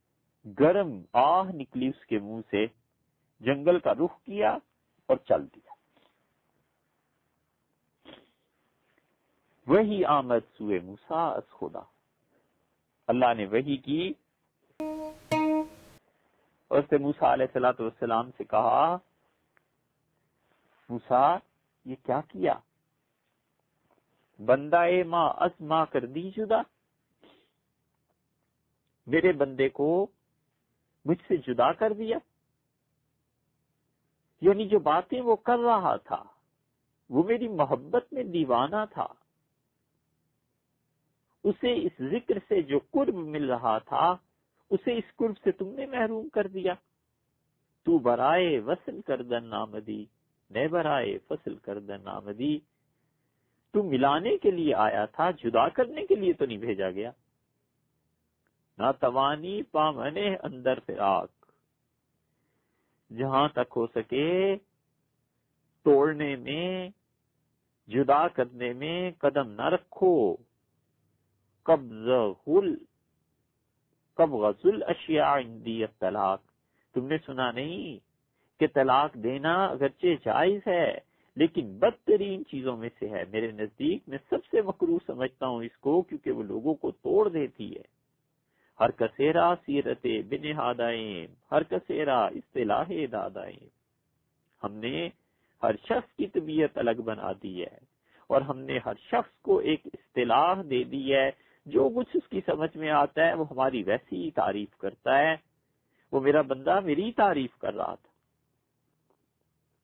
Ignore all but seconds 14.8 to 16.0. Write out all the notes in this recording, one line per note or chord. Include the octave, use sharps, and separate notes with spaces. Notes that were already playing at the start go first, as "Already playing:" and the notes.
Already playing: D#4
D#4